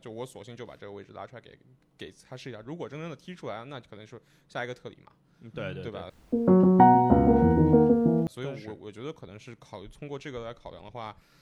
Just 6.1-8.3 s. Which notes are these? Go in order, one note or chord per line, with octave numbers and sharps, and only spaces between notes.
A#3
F#3
F#3
B2 F#5 A#5
B2
C#2
A#3
E2
D#3
A#3
A#3
E3